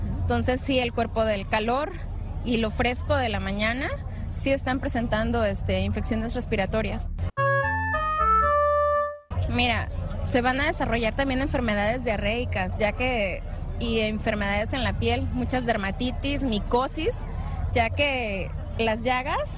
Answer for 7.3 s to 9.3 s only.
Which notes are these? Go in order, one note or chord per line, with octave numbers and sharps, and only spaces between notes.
B2 C#5
F2 A5
G1 D#5
B1 A4
D#2 D5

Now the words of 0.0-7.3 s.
Entonces sí, el cuerpo del calor y lo fresco de la mañana sí están presentando este, infecciones respiratorias.